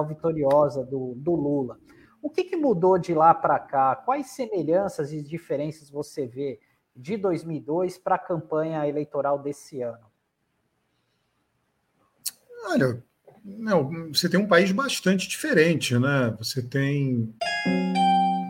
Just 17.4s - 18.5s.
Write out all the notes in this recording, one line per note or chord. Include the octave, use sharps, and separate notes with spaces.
F5 G#5
F#3 C4
G5